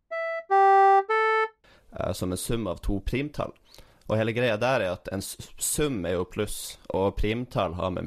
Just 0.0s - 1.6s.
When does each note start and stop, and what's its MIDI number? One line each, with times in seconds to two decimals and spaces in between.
0.11 0.39 76
0.50 0.99 67
1.10 1.44 69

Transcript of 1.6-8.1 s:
uh, som en sum av to primtall. Og hele greia der er at en sum er jo pluss, og primtall har med